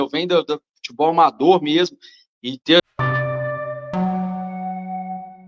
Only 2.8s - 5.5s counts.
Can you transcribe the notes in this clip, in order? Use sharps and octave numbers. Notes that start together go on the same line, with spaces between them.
C3 D5 D6 A6
F#3 F#5